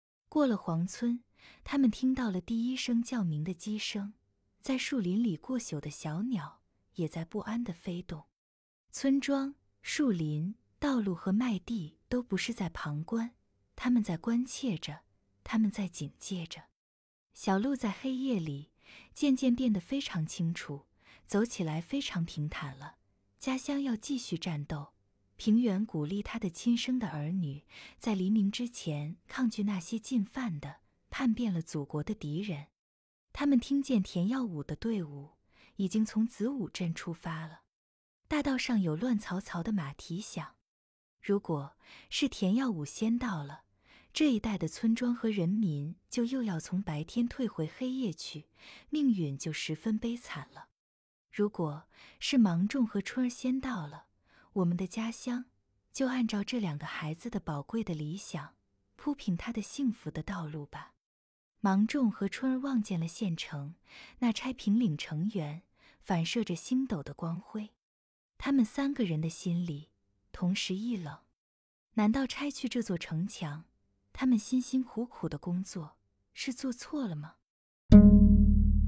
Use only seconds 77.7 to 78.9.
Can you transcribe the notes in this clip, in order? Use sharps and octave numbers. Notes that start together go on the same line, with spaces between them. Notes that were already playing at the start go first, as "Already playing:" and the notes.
D1 G3 G#3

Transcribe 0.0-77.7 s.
过了黄村，他们听到了第一声叫鸣的鸡声，在树林里过宿的小鸟也在不安地飞动。村庄、树林、道路和麦地都不是在旁观，他们在关切着，他们在警戒着。小路在黑夜里渐渐变得非常清楚。走起来非常平坦了。家乡要继续战斗。平原鼓励他的亲生的儿女，在黎明之前抗拒那些进犯的、叛变了祖国的敌人。他们听见田耀武的队伍已经从子午镇出发了。大道上有乱嘈嘈的马蹄响。如果是田耀武先到了，这一带的村庄和人民就又要从白天退回黑夜去，命运就十分悲惨了。如果是芒种和春儿先到了，我们的家乡就按照这两个孩子的宝贵的理想，铺平他的幸福的道路吧。芒种和春儿望见了县城那拆平岭城垣，反射着星斗的光辉，他们三个人的心里同时一冷。难道拆去这座城墙，他们辛辛苦苦的工作是做错了吗？